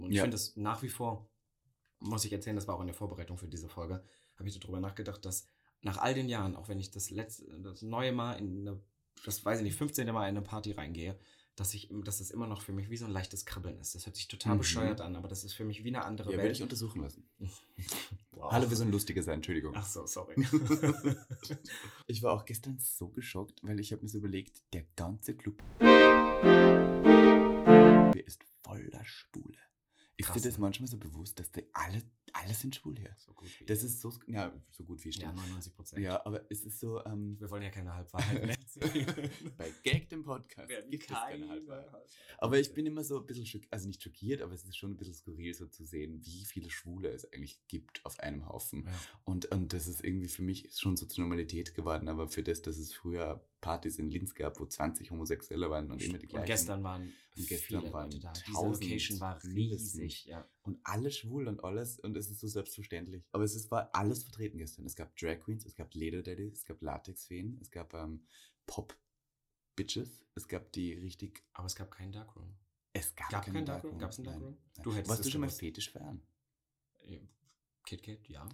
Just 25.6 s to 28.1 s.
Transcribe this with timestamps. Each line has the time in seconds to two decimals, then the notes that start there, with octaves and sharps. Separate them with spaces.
25.81 A#3 D#4 G4 C5
26.43 F3 A3 C4 D#4 G4
27.04 A3 D#4 G4 A#4
27.66 D3 F3 A3